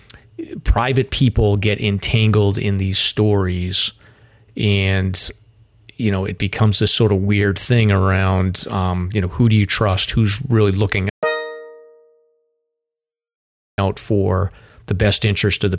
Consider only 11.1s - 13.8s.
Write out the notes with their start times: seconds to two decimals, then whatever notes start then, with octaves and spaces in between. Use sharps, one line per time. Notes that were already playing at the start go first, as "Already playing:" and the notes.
11.23 A#4 D#5